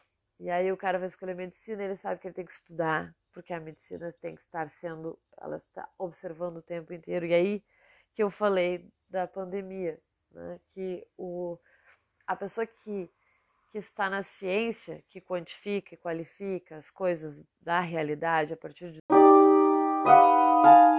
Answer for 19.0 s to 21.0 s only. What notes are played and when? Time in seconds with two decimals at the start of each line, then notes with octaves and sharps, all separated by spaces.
19.10 D#4 G4 D5
20.05 B4 D#5 F5 F#5
20.64 F5 G#5 A5